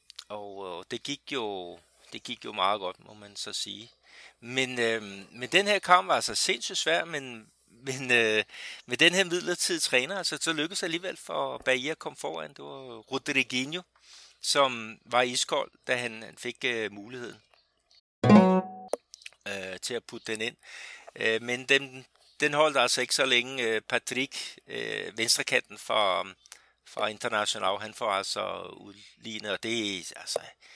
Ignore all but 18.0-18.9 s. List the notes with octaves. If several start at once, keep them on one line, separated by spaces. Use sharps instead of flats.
B2
G#3
F#3